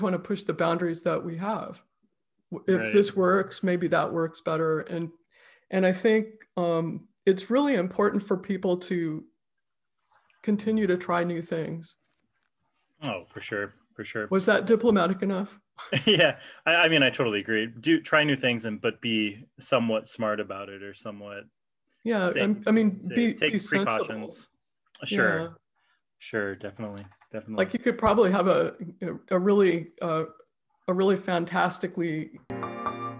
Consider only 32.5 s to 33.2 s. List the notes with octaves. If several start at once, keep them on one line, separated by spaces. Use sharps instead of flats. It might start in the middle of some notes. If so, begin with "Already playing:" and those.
Already playing: A#2 G3 C4
D6
D6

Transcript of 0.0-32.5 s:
want to push the boundaries that we have. If Right. this works, maybe that works better. And and I think um, it's really important for people to continue to try new things. Oh, for sure, for sure. Was that diplomatic enough? yeah, I, I mean, I totally agree. Do try new things and but be somewhat smart about it or somewhat. Yeah, safe- I'm- mean, safe- be, take be sensible. Sure, Yeah. sure, definitely, definitely. like you could probably have a a really uh, a really fantastically